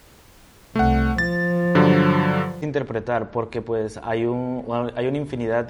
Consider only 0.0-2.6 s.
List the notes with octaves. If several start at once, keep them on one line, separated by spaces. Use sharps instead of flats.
C2 A3 F#5
F3 A6
G2 D3 F#3